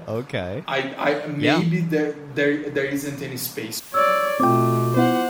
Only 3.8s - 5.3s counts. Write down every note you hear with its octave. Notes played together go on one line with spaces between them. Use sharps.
C#5 D5 E6
B2 A3 C4 F4 G5 D6
B3 E4 C5 F#5